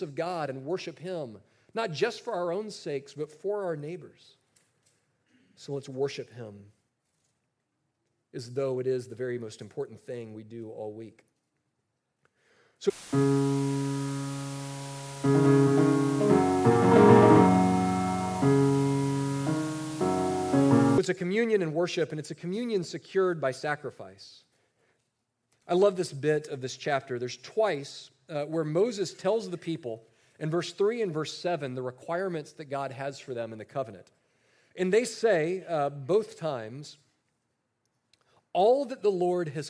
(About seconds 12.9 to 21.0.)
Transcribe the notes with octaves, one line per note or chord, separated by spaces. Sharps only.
C#3
C#3
D#3
C#3
C#3
D#3
G#3
F#2 F#3
A#2 A#3
F#2 F#3
A#3
G#2 G#3
A#2 A#3
G#2 G#3
D#3
F#2 F#3
C#3
D#3
F#2 F#3
C#3 C#4
A#2 A#3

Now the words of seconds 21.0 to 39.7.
it's a communion and worship, and it's a communion secured by sacrifice. I love this bit of this chapter. There's twice uh, where Moses tells the people in verse 3 and verse 7, the requirements that God has for them in the covenant. And they say uh, both times, all that the Lord has